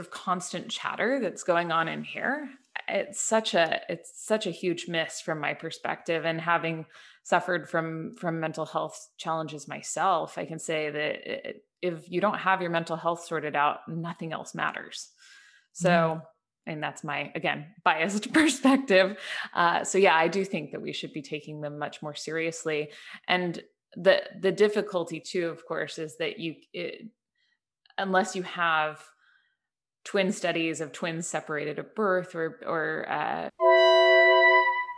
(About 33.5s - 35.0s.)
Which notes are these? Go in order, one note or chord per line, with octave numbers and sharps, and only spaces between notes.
F#4 C5 E5 B5